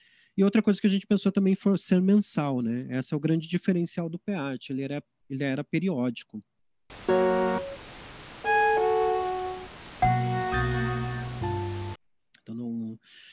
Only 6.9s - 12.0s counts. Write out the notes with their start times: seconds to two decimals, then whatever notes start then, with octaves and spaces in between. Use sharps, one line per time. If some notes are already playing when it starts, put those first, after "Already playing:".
7.09 F#3 A#3 F#4 C#5
8.45 A4 G#5
8.80 F#4
10.02 B2 F#3 A#3 F#4 F#5
10.52 B1 B2 D#6 G6 A6
11.41 G2 F4 A5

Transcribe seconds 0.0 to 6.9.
E outra coisa que a gente pensou também foi ser mensal, né? Esse é o grande diferencial do PART, ele era, ele era periódico.